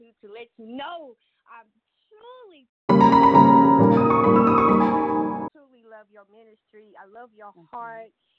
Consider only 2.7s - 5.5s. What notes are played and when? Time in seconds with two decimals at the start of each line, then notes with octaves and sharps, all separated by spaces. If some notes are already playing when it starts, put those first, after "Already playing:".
2.89 C#3 G3 A#3 B5
3.00 A#5
3.12 B5
3.23 B5
3.34 C#3 G3 A#3 A#5
3.78 A#2 G3 A#3 D#4
3.97 D#6
4.10 C#6
4.23 A#2 G3 A#3 D#4 B5
4.36 E6
4.47 D#6
4.58 C#6
4.68 G3 A#3 D#4 B5
4.80 G#5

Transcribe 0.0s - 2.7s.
you to let you know I'm truly,